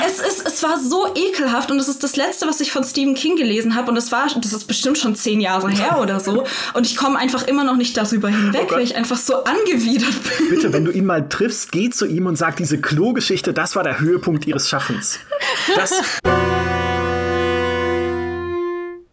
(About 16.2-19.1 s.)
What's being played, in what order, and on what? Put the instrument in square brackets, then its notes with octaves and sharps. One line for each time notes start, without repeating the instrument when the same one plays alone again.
[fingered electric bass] F2 B2 [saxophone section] B3 [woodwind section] F4 [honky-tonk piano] F#4 C5 D5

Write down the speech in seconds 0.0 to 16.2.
Es, ist, es war so ekelhaft und es ist das Letzte, was ich von Stephen King gelesen habe. Und das war, das ist bestimmt schon zehn Jahre her oder so. Und ich komme einfach immer noch nicht darüber hinweg, oh weil ich einfach so angewidert bin. Bitte, wenn du ihn mal triffst, geh zu ihm und sag, diese Klo-Geschichte, das war der Höhepunkt ihres Schaffens. Das,